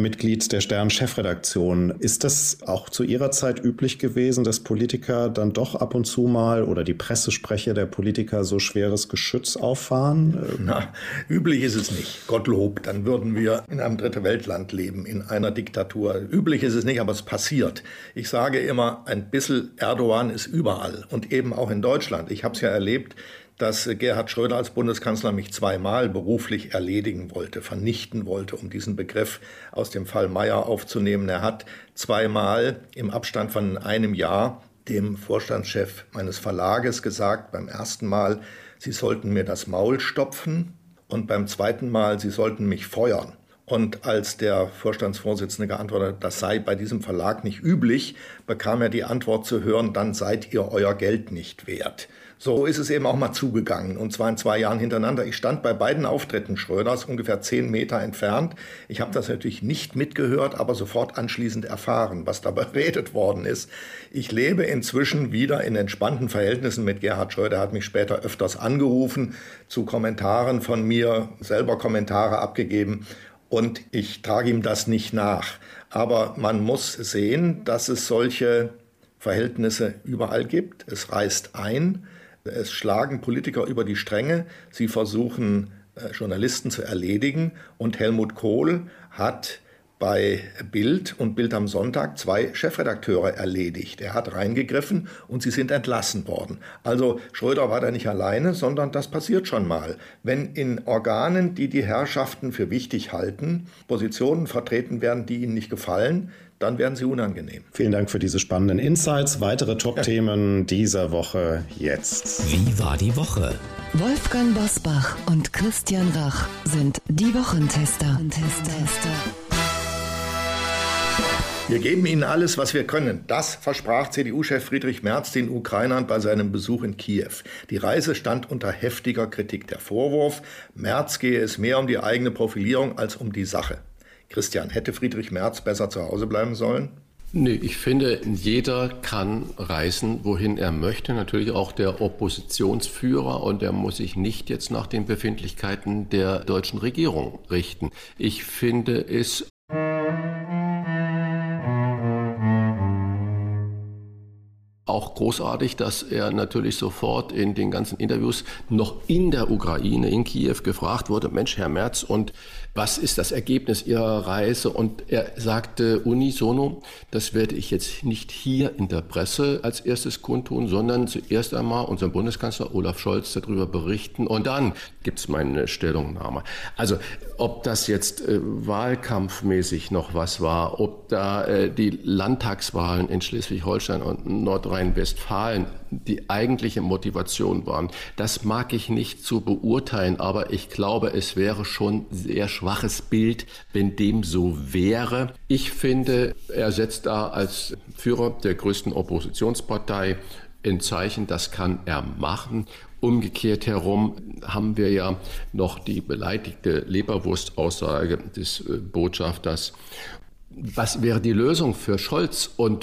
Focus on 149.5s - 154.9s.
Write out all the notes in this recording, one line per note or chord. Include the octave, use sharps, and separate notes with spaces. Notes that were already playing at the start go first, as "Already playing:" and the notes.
D#3
E3
F3
E3
B2
A#2
A2
G2
G#2